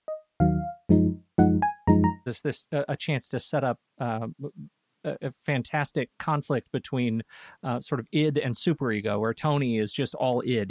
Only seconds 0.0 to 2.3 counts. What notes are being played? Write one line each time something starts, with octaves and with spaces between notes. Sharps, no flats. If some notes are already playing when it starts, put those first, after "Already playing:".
D#5
D#2 D#3 F#3 F5
F#2 F3 G#3 D#4
F#2 F3 G#3 D#4 F#5
G#5
F#2 F3 G#3 D#4 A#5
A#5